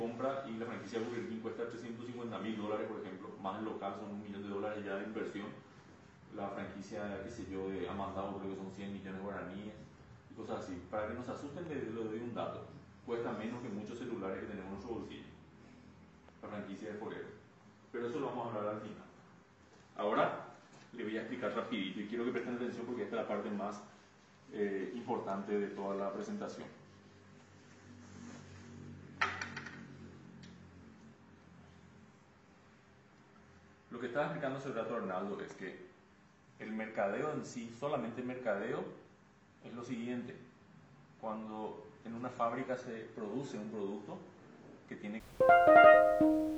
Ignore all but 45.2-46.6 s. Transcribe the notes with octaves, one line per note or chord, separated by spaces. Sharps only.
C5
F5
D#4 D#5
F5
D#5
C5
D#4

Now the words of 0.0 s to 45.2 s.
compra y la franquicia Burger King cuesta 350 mil dólares, por ejemplo, más el local son un millón de dólares ya de inversión. La franquicia, qué sé yo, de Amandado creo que son 100 millones de guaraníes y cosas así. Para que nos asusten, les doy un dato. Cuesta menos que muchos celulares que tenemos en nuestro bolsillo. La franquicia de Forever pero eso lo vamos a hablar al final. Ahora le voy a explicar rapidito y quiero que presten atención porque esta es la parte más eh, importante de toda la presentación. Lo que estaba explicando hace rato Arnaldo es que el mercadeo en sí, solamente mercadeo, es lo siguiente. Cuando en una fábrica se produce un producto, que tiene